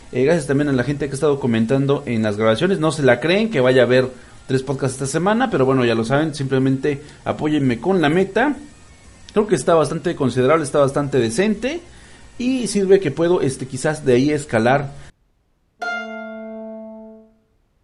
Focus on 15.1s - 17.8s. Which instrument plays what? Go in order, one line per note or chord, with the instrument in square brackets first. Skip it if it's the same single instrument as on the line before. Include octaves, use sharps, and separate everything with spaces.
[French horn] A3 [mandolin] F5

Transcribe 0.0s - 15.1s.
Eh, gracias también a la gente que ha estado comentando en las grabaciones. No se la creen que vaya a haber tres podcasts esta semana, pero bueno, ya lo saben. Simplemente apóyenme con la meta. Creo que está bastante considerable, está bastante decente. Y sirve que puedo, este, quizás de ahí escalar